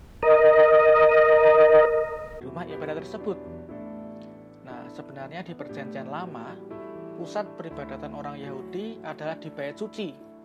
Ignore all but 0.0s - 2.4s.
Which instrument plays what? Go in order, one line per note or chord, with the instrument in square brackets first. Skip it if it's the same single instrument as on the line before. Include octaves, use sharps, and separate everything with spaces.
[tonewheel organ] A#4 D#5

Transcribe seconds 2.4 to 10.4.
rumah ibadah tersebut. Nah, sebenarnya di Perjanjian Lama, pusat peribadatan orang Yahudi adalah di Bait Suci